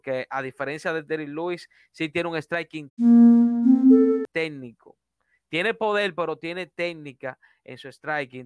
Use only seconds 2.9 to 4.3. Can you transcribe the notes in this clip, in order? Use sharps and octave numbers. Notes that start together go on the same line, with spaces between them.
A#3
C4
A4